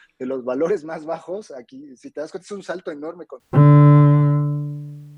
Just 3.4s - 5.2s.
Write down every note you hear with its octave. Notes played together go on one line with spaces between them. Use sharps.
D3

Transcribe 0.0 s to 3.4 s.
de los valores más bajos, aquí, si te das cuenta, es un salto enorme con